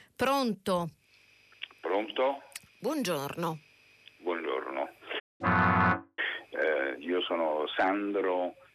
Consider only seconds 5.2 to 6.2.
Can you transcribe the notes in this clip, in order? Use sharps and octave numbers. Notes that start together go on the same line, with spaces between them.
F#2 A2 F3 F#3 B3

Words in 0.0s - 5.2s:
Pronto? Pronto? Buongiorno. Buongiorno,